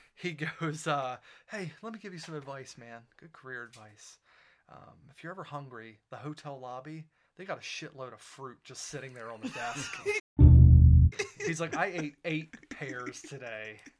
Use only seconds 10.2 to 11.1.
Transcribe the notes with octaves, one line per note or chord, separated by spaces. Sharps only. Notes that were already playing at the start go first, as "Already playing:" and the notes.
F1 D#2 B2 D4